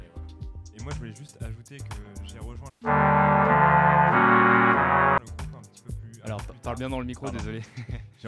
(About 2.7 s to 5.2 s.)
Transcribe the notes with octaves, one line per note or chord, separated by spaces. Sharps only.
D#2 D3 G3
D2 D3 F3
A#2 G3 A#3 C#4 F#4
E2 C#3 F#3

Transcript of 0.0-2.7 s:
et moi, je voulais juste ajouter que j'ai rejoint